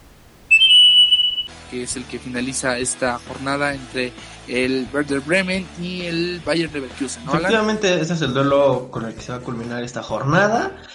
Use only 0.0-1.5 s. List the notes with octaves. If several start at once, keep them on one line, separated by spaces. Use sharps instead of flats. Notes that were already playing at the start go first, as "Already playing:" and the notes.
E7
G7
F#7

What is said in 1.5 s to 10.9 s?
que es el que finaliza esta jornada entre el Werder Bremen y el Bayern Leverkusen. ¿no, Efectivamente, ese es el duelo con el que se va a culminar esta jornada.